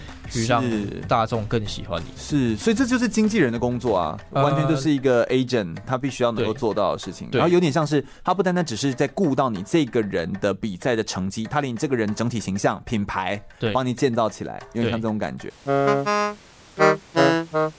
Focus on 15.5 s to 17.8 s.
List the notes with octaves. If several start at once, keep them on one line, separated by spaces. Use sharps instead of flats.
C#3
G#3
G#3
D#3 G3
C#3 E3
D#3